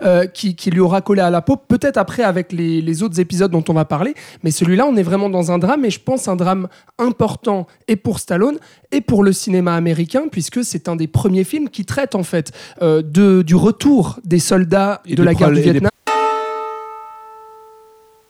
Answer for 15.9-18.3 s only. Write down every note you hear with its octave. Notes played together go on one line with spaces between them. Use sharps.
A4 D#5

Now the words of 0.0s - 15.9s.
qui, qui lui aura collé à la peau. Peut-être après avec les, les autres épisodes dont on va parler, mais celui-là, on est vraiment dans un drame et je pense un drame important et pour Stallone et pour le cinéma américain puisque c'est un des premiers films qui traite en fait euh, de, du retour des soldats Et de la guerre du et des Vietnam.